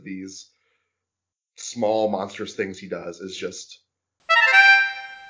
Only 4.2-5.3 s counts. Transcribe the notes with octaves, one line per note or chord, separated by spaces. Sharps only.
E5
A#5
A5
C5
G5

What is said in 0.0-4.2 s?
these small monstrous things he does is just